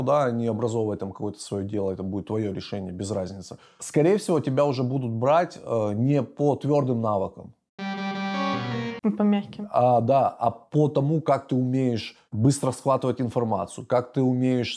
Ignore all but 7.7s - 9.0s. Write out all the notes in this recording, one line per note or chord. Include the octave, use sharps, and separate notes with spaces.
G3
G3
G3
C#4
B2
A#3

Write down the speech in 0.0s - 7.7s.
да, не образовывать там какое-то свое дело, это будет твое решение, без разницы. Скорее всего, тебя уже будут брать э, не по твердым навыкам,